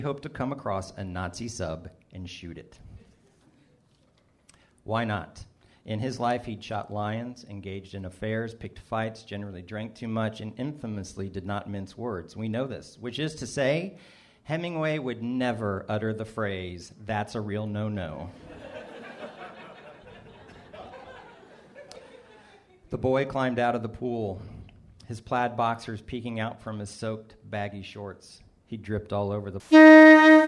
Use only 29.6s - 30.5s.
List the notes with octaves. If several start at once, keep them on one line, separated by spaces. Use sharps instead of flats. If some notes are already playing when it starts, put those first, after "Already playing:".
D#4